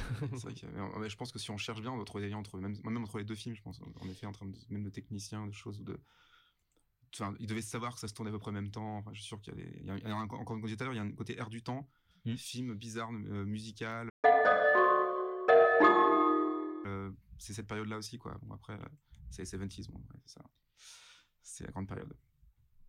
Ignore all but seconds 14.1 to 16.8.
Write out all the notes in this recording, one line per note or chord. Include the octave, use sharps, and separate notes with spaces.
A4 D#5 F5 F#5
C5 D5 D#5 D#6
F#4 C#6
A#4 C#5 D#5 E5 F#5
D#4 F4 G4 C#6 D#6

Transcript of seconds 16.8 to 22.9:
euh, c'est cette période-là aussi, quoi. Bon, après, euh, c'est les 70s, bon, ouais, c'est ça. C'est la grande période.